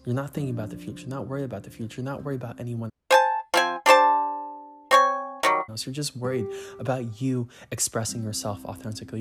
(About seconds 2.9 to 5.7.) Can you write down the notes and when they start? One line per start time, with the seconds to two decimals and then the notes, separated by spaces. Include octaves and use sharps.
3.11 C5 G#5 A5
3.54 F3 C4 G#5
3.86 D4 G4 C5 A5
4.91 C4 C#5 G#5
5.43 D#3 F#3 G3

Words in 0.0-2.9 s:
You're not thinking about the future, not worried about the future, not worried about anyone